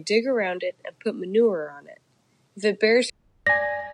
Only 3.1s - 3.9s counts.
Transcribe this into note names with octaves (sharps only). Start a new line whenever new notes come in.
D5 G#5 A#6